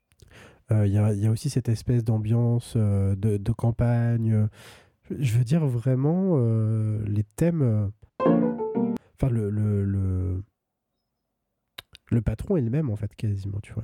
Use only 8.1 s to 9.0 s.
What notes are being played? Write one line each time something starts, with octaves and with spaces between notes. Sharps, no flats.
C5
D#2 D3 F3 A#3 C#5
B4
A4
B2 G3 A#3